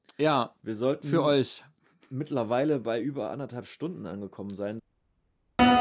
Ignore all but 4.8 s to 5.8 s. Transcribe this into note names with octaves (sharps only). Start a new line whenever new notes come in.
B3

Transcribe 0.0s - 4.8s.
Ja, Wir sollten für euch. mittlerweile bei über anderthalb Stunden angekommen sein.